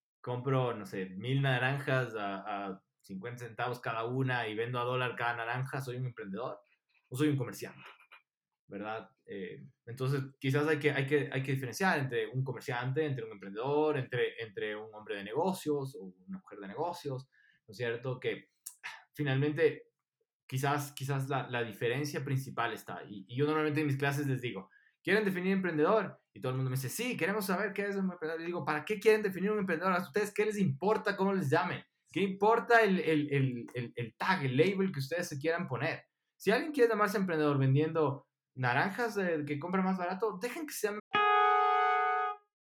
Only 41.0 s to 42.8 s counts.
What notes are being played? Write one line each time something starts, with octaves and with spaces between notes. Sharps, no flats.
G#4 A4 F#5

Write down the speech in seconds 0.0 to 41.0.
compro, no sé, mil naranjas a, a 50 centavos cada una y vendo a dólar cada naranja, ¿soy un emprendedor o soy un comerciante? ¿Verdad? Eh, entonces, quizás hay que, hay, que, hay que diferenciar entre un comerciante, entre un emprendedor, entre, entre un hombre de negocios o una mujer de negocios, ¿no es cierto? Que finalmente, quizás, quizás la, la diferencia principal está. Y, y, yo normalmente en mis clases les digo, ¿quieren definir emprendedor? Y todo el mundo me dice, sí, queremos saber qué es un emprendedor. Y digo, ¿para qué quieren definir un emprendedor? ¿A ustedes qué les importa cómo les llamen? ¿Qué importa el, el, el, el, tag, el label que ustedes se quieran poner? Si alguien quiere llamarse emprendedor vendiendo naranjas que compra más barato, dejen que se llame